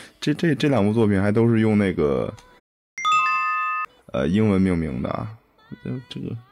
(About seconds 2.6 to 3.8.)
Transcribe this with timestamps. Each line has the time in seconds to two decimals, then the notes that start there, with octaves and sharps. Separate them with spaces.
2.98 C7
3.05 D#6
3.12 E7
3.19 C6
3.26 A6